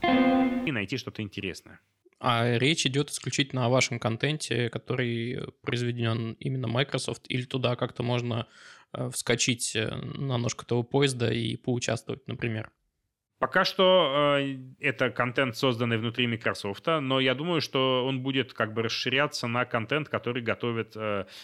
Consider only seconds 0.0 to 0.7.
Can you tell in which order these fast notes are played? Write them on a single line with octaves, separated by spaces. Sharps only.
F4 C4 B3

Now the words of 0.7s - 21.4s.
и найти что-то интересное. А речь идет исключительно о вашем контенте, который произведен именно Microsoft, или туда как-то можно э, вскочить э, на ножку того поезда и поучаствовать, например? Пока что э, это контент, созданный внутри Microsoft, но я думаю, что он будет как бы расширяться на контент, который готовят э,